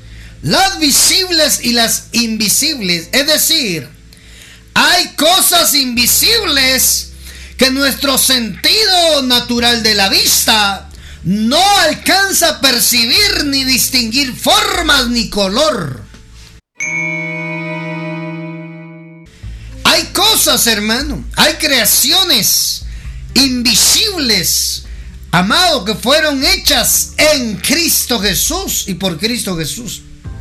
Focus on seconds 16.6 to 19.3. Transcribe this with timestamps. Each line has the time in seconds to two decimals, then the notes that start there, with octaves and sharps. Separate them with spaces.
16.80 E3 D#4 B4 C#7 D7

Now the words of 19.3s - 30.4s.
Hay cosas, hermano, hay creaciones invisibles amado, que fueron hechas en Cristo Jesús y por Cristo Jesús.